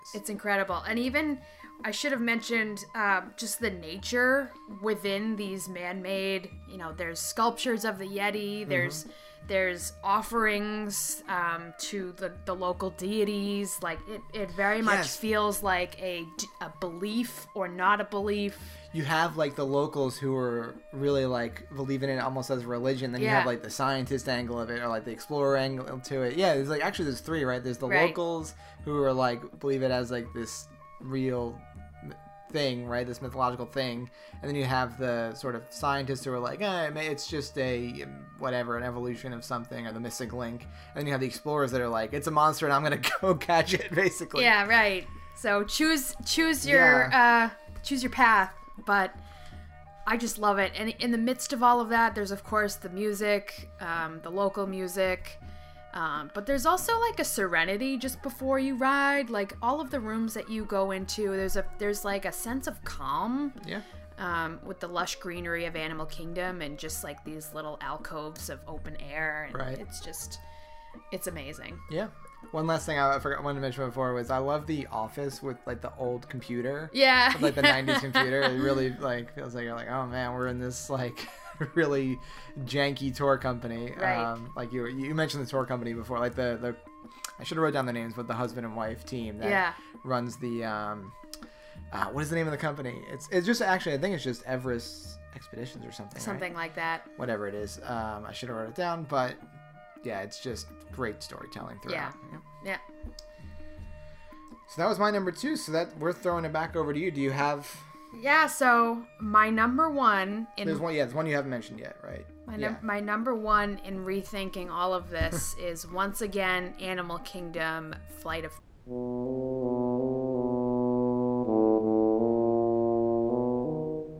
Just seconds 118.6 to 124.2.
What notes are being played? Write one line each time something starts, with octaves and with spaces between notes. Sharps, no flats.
B2
C3
B2
C3
B2
A2
A2
A#2
B2
D#3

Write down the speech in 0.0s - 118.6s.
It's incredible. And even I should have mentioned uh, just the nature within these man-made. You know, there's sculptures of the Yeti. There's mm-hmm. there's offerings um, to the, the local deities. Like it, it very much yes. feels like a, a belief or not a belief. You have like the locals who are really like believing in it almost as a religion. Then yeah. you have like the scientist angle of it or like the explorer angle to it. Yeah, there's like actually there's three, right? There's the right. locals who are like believe it as like this real thing, right? This mythological thing, and then you have the sort of scientists who are like, eh, it's just a whatever, an evolution of something, or the missing link. And then you have the explorers that are like, it's a monster, and I'm gonna go catch it, basically. Yeah, right. So choose choose your yeah. uh, choose your path, but. I just love it. And in the midst of all of that, there's of course the music, um, the local music, um, but there's also like a serenity just before you ride. Like all of the rooms that you go into, there's a there's like a sense of calm. Yeah. Um, with the lush greenery of Animal Kingdom and just like these little alcoves of open air, and right. it's just it's amazing. Yeah. One last thing I forgot wanted to mention before was I love the office with like the old computer. Yeah. With, like the '90s computer. It really like feels like you're like, oh man, we're in this like really janky tour company. Right. Um, like you you mentioned the tour company before, like the the I should have wrote down the names, but the husband and wife team that yeah. runs the um, uh, what is the name of the company? It's it's just actually I think it's just Everest Expeditions or something. Something right? like that. Whatever it is, um, I should have wrote it down, but yeah, it's just great storytelling throughout. Yeah. yeah. So that was my number two. So that we're throwing it back over to you. Do you have yeah, so my number one in there's one. Yeah, there's one you haven't mentioned yet, right? My num- yeah. my number one in rethinking all of this is once again Animal Kingdom Flight of